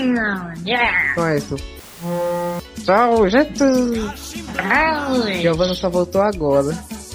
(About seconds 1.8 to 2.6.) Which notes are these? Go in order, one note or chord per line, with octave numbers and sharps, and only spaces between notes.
F3